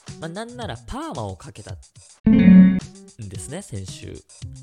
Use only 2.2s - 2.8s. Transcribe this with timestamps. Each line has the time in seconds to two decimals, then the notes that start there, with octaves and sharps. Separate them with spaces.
2.27 A3
2.33 C4
2.39 F#3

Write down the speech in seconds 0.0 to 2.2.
まあ、なんならパーマをかけた